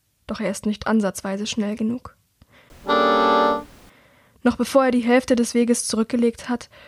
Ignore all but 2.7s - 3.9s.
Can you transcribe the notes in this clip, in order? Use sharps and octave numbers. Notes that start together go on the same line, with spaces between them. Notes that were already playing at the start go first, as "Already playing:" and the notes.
G3 A#3 C#4 D4 G#4 A4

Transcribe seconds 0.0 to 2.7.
Doch er ist nicht ansatzweise schnell genug.